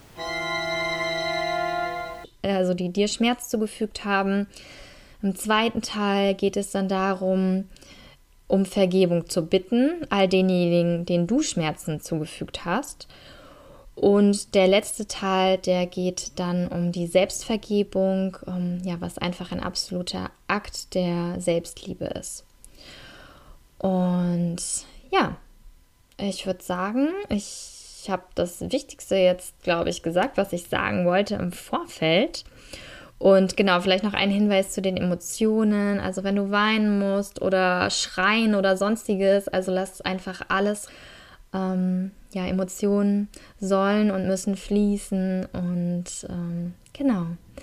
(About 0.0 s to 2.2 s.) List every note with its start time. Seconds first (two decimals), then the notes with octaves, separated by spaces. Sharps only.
0.17 E3 F4 E5 C6 B6 C7